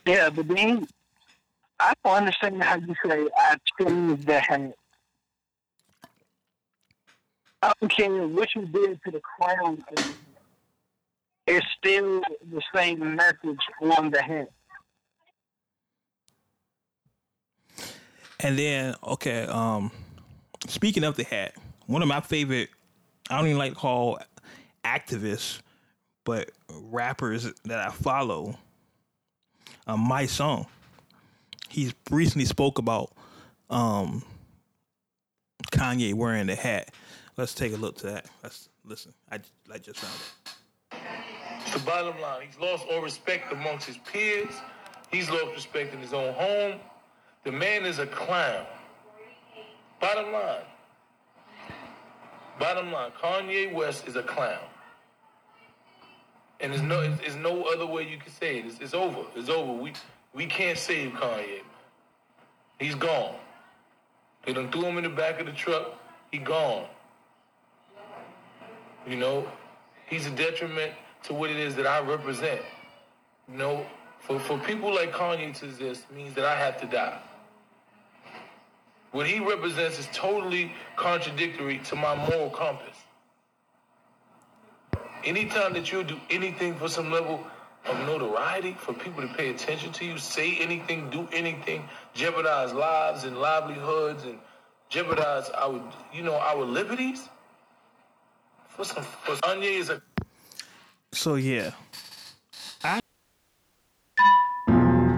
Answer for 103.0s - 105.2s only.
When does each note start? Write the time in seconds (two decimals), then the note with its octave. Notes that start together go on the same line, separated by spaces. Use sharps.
104.17 B5 A6
104.67 E1 B1 F3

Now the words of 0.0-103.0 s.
Yeah, but then I don't understand how you say I changed the hat. Care what you did to the crown. is still the same message on the hat. And then, okay, um, speaking of the hat, one of my favorite, I don't even like to call activists, but rappers that I follow, um, Mysonne. He's recently spoke about um, Kanye wearing the hat. Let's take a look to that. Let's listen. I, I just found it. the bottom line. He's lost all respect amongst his peers. He's lost respect in his own home. The man is a clown. Bottom line. Bottom line. Kanye West is a clown. And there's no, there's no other way you can say it. It's, it's over. It's over. We, we can't save Kanye. He's gone. They done threw him in the back of the truck. He gone. You know, he's a detriment to what it is that I represent. You know, for, for people like Kanye to exist means that I have to die. What he represents is totally contradictory to my moral compass. Anytime that you do anything for some level of notoriety, for people to pay attention to you, say anything, do anything, jeopardize lives and livelihoods and jeopardize our, you know, our liberties. For some, for Kanye is a So yeah, I